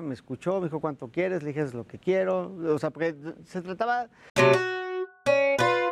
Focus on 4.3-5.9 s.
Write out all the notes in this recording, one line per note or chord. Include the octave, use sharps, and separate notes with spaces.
C3 F#3 A3
F#4
C#4
F4 B4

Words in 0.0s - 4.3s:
Me escuchó, me dijo, ¿cuánto quieres? Le dije, es lo que quiero. O sea, porque se trataba